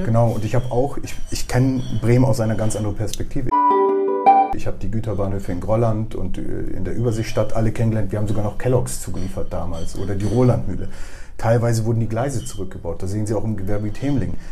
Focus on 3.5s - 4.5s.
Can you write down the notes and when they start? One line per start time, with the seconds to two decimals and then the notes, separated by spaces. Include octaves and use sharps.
3.51 D4 B5
3.70 G4
3.89 D4
4.08 B4
4.26 D4 G5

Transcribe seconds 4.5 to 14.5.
Ich habe die Güterbahnhöfe in Grolland und äh, in der Überseestadt alle kennengelernt. Wir haben sogar noch Kelloggs zugeliefert damals oder die Rolandmühle. Teilweise wurden die Gleise zurückgebaut. Das sehen Sie auch im Gewerbe Themling,